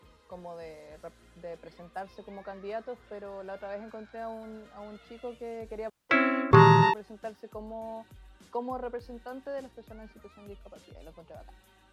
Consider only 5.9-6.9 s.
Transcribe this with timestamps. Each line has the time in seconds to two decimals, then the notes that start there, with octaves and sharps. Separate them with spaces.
6.11 C4 C#4 E4
6.53 A#2 D#3 E3 F#3 G#3 G4 A5 A#5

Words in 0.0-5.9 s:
como de, presentarse como candidatos, pero la otra vez encontré a un, a un chico que quería